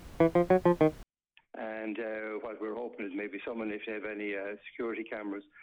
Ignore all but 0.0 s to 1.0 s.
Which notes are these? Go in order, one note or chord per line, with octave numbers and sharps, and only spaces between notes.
E3
F3
F#3
F3
D#3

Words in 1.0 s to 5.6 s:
and uh, what we're hoping is maybe someone, if they have any uh, security cameras,